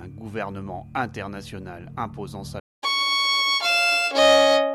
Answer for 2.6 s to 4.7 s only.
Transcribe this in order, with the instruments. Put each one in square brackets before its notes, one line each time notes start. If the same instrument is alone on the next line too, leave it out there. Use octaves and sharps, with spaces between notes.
[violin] C#6
F5 E7
C#4 D#5